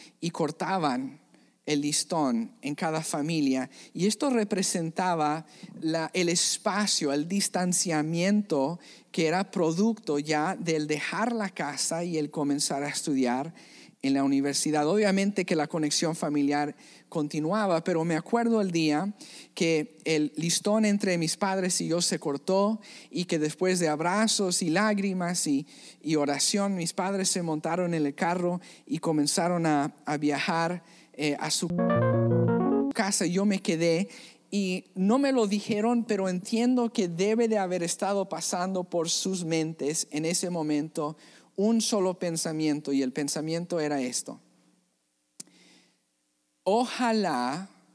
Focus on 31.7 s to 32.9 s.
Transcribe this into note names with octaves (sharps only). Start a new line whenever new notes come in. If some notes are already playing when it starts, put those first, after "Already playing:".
Already playing: F3
A#3 C#5
D5
A#2
C5
A#2 C#5
F3 B4
A#3 A#4
F#4
C#4
G#4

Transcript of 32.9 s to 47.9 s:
casa. Yo me quedé y no me lo dijeron, pero entiendo que debe de haber estado pasando por sus mentes en ese momento un solo pensamiento y el pensamiento era esto ojalá